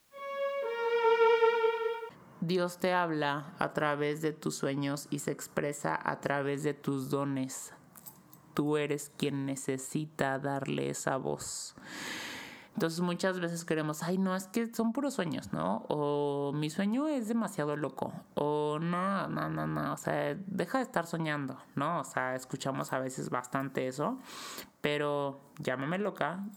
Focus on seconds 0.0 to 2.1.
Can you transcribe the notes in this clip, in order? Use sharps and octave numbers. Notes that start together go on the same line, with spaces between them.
C#5
A#4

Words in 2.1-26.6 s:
Dios te habla a través de tus sueños y se expresa a través de tus dones. Tú eres quien necesita darle esa voz. Entonces muchas veces queremos, ay, no, es que son puros sueños, ¿no? O mi sueño es demasiado loco. O no, no, no, no, o sea, deja de estar soñando, ¿no? O sea, escuchamos a veces bastante eso. Pero llámame loca.